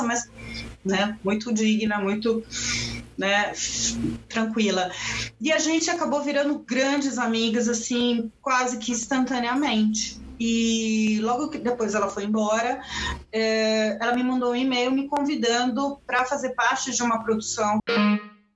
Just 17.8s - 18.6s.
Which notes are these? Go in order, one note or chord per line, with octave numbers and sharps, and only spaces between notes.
G#3 A#4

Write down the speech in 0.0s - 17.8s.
mas, né, muito digna, muito, né, tranquila. E a gente acabou virando grandes amigas, assim, quase que instantaneamente. E logo que depois ela foi embora, é, ela me mandou um e-mail me convidando para fazer parte de uma produção